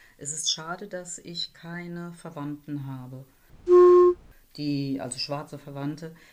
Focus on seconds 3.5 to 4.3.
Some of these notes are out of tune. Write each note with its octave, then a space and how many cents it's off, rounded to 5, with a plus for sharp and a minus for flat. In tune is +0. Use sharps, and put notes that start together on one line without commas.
F4 +40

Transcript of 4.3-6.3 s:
die, also schwarze Verwandte,